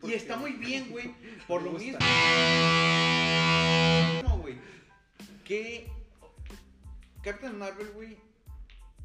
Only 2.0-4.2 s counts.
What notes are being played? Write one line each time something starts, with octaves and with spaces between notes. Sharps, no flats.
E3 B3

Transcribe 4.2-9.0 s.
mismo, güey. Que Captain Marvel, güey,